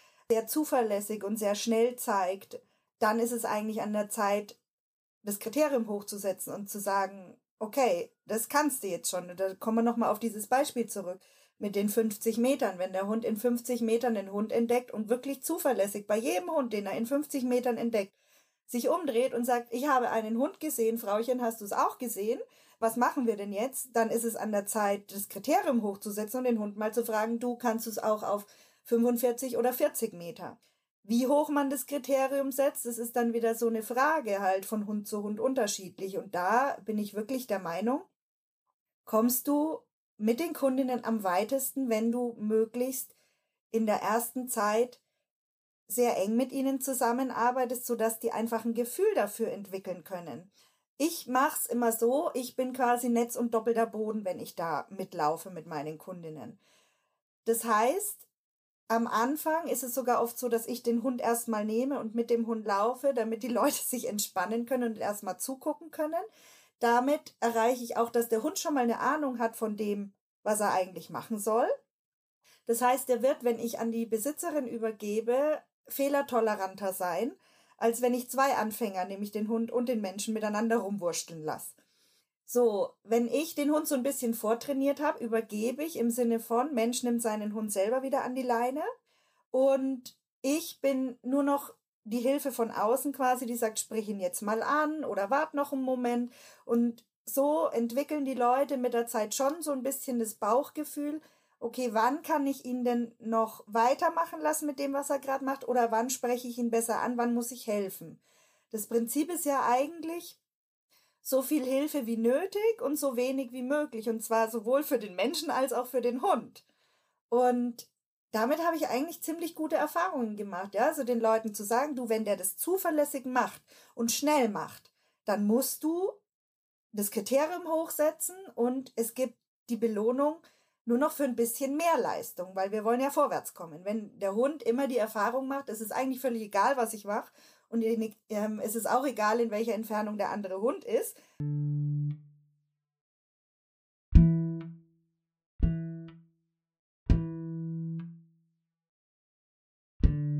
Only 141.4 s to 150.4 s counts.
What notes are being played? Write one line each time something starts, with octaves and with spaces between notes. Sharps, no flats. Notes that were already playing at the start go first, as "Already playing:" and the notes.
Already playing: D3
E3
E3
E3
D3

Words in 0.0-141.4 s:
sehr zuverlässig und sehr schnell zeigt, dann ist es eigentlich an der Zeit, das Kriterium hochzusetzen und zu sagen, okay, das kannst du jetzt schon. Da kommen wir nochmal auf dieses Beispiel zurück mit den 50 Metern. Wenn der Hund in 50 Metern den Hund entdeckt und wirklich zuverlässig bei jedem Hund, den er in 50 Metern entdeckt, sich umdreht und sagt, ich habe einen Hund gesehen, Frauchen, hast du es auch gesehen? Was machen wir denn jetzt? Dann ist es an der Zeit, das Kriterium hochzusetzen und den Hund mal zu fragen, du kannst es auch auf 45 oder 40 Meter. Wie hoch man das Kriterium setzt, das ist dann wieder so eine Frage halt von Hund zu Hund unterschiedlich. Und da bin ich wirklich der Meinung, kommst du mit den Kundinnen am weitesten, wenn du möglichst in der ersten Zeit sehr eng mit ihnen zusammenarbeitest, sodass die einfach ein Gefühl dafür entwickeln können. Ich mach's immer so, ich bin quasi Netz und doppelter Boden, wenn ich da mitlaufe mit meinen Kundinnen. Das heißt, am Anfang ist es sogar oft so, dass ich den Hund erstmal nehme und mit dem Hund laufe, damit die Leute sich entspannen können und erstmal zugucken können. Damit erreiche ich auch, dass der Hund schon mal eine Ahnung hat von dem, was er eigentlich machen soll. Das heißt, er wird, wenn ich an die Besitzerin übergebe, fehlertoleranter sein, als wenn ich zwei Anfänger, nämlich den Hund und den Menschen, miteinander rumwurschteln lasse. So, wenn ich den Hund so ein bisschen vortrainiert habe, übergebe ich im Sinne von, Mensch nimmt seinen Hund selber wieder an die Leine. Und ich bin nur noch die Hilfe von außen quasi, die sagt, sprich ihn jetzt mal an oder wart noch einen Moment. Und so entwickeln die Leute mit der Zeit schon so ein bisschen das Bauchgefühl, okay, wann kann ich ihn denn noch weitermachen lassen mit dem, was er gerade macht? Oder wann spreche ich ihn besser an, wann muss ich helfen? Das Prinzip ist ja eigentlich, so viel Hilfe wie nötig und so wenig wie möglich. Und zwar sowohl für den Menschen als auch für den Hund. Und damit habe ich eigentlich ziemlich gute Erfahrungen gemacht. Ja, also den Leuten zu sagen, du, wenn der das zuverlässig macht und schnell macht, dann musst du das Kriterium hochsetzen und es gibt die Belohnung nur noch für ein bisschen mehr Leistung, weil wir wollen ja vorwärts kommen. Wenn der Hund immer die Erfahrung macht, es ist eigentlich völlig egal, was ich mache und ähm, es ist auch egal, in welcher Entfernung der andere Hund ist.